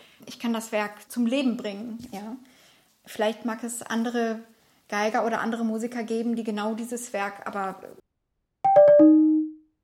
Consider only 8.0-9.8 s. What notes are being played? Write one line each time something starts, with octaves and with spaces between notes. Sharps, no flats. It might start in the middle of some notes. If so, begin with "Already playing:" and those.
G5
D5
D5
D#4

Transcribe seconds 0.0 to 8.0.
ich kann das Werk zum Leben bringen. Ja. Vielleicht mag es andere Geiger oder andere Musiker geben, die genau dieses Werk aber